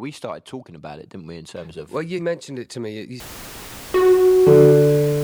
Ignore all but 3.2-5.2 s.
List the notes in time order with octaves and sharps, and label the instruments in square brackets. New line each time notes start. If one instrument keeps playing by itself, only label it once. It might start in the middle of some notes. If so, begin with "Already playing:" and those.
[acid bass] F#4
[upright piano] D3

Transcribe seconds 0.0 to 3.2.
we started talking about it, didn't we? In terms of Well, you mentioned it to me. You